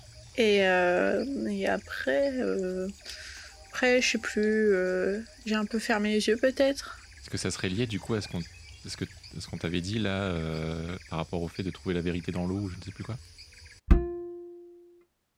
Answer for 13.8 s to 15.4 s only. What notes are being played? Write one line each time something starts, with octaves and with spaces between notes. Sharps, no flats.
F4